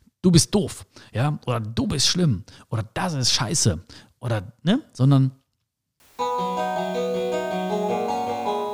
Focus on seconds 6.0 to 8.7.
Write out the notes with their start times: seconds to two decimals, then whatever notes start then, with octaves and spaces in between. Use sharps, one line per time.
6.19 B3 G#5 B5
6.38 F#3
6.57 D#4 F#5 A#5
6.75 F#3 E5 G#5
6.94 B3
7.14 F#3
7.32 D#4 E5
7.43 E5
7.51 F#3 F#5
7.70 G#3 E5
7.82 G#5
7.89 A#2 F#5
8.08 C#4 F#5 A#5
8.27 A#2
8.45 G#3 G#5 B5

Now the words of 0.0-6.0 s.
du bist doof, ja, oder du bist schlimm, oder das ist scheiße, oder, ne, sondern